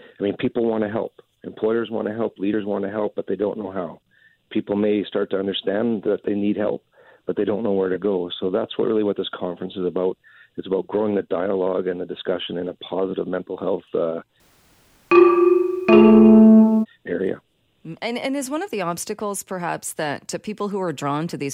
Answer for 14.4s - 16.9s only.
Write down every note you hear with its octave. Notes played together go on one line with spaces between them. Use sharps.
F4 F#4
A3 F4 G#4